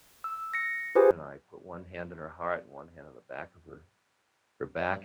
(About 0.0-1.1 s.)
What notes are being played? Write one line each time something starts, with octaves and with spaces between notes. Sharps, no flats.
E6
A#6 C#7
F4 G4 G#4 B4 C5 G#5